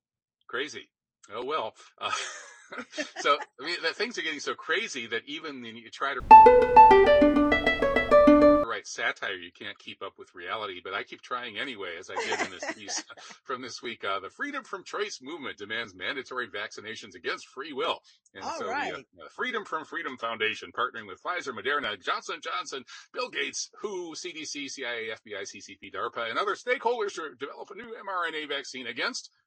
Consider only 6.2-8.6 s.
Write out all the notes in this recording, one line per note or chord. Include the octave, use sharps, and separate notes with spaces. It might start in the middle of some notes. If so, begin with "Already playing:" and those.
A5
B4
B4
A5
G4
D5
D4
D4
E5
E5
C#5
E5
D5
D4
D5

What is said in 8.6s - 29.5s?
write satire, you can't keep up with reality. But I keep trying anyway, as I did in this piece from this week. Uh, the Freedom from Choice movement demands mandatory vaccinations against free will. And All so right. the uh, Freedom from Freedom Foundation, partnering with Pfizer, Moderna, Johnson Johnson, Bill Gates, WHO, CDC, CIA, FBI, CCP, DARPA, and other stakeholders to develop a new mRNA vaccine against